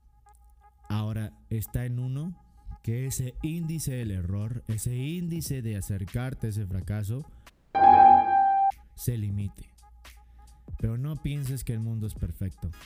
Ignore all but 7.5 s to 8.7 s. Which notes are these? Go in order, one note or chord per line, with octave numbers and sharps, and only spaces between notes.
G5
G#5
G5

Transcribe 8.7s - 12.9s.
se limite. Pero no pienses que el mundo es perfecto.